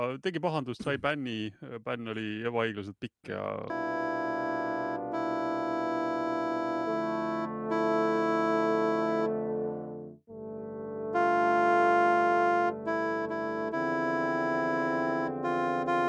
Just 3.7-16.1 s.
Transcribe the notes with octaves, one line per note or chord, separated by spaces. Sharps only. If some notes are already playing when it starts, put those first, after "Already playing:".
Already playing: C2 B2 B3 D4 E4 F4
E4
F2 D3 A3
E4
A1 G2 D3 A3
F4
E4
E4
E2 D3 F3 C4 E4
F4
F4